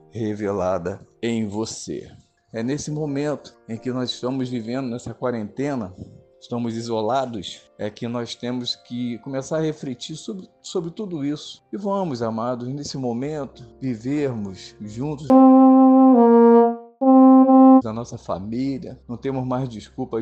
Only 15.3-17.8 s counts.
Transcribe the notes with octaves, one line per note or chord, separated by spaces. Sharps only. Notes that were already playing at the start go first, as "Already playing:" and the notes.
Already playing: C4
A#3
C4
C4